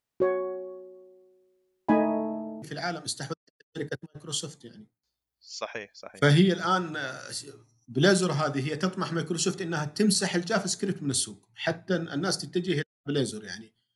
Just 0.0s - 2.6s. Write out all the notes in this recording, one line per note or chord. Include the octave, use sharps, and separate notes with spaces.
F#4 C#5
A3 D#4 D#5 G#5 B5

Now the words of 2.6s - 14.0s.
في العالم استحوذت شركة مايكروسوفت يعني. صحيح صحيح. فهي الآن آه، Blazor هذه هي تطمح مايكروسوفت إنها تمسح ال JavaScript من السوق. حتى الناس تتجه Blazor يعني.